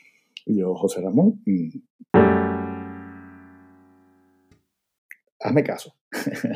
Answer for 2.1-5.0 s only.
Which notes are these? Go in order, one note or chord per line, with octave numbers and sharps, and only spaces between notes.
F#2 G3 A3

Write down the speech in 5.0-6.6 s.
hazme caso.